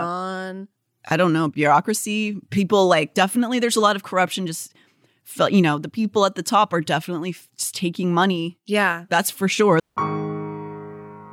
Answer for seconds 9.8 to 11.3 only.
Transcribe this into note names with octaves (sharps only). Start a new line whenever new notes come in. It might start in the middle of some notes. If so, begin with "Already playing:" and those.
G#2 D#3 G#3 C#6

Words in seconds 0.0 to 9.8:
on. I don't know, bureaucracy, people like definitely there's a lot of corruption just felt, you know, the people at the top are definitely f- just taking money. Yeah. That's for sure.